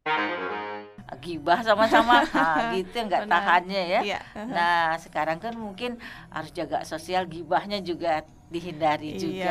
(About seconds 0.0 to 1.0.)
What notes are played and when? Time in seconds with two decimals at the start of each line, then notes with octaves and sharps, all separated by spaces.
0.05 D#3
0.16 G#2
0.27 F3
0.38 F#2
0.48 G#2